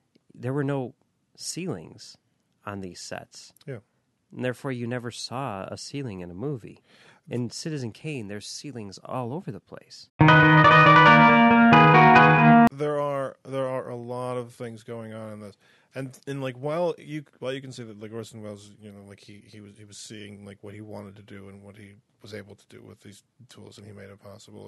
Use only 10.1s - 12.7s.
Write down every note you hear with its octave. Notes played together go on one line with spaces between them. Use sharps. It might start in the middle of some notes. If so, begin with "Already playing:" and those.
D#3
B4 D#5
D#3
D#5
D#3 D5
B4 D#5
D#3 D5
B4
A#3 A#4 D5
A#3
A#3
D#3 G#4 B4
A#3 F#4 A#4
D#3 G#4 B4
A#3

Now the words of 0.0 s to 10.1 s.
There were no ceilings on these sets. Yeah. And therefore, you never saw a ceiling in a movie. In Citizen Kane, there's ceilings all over the place.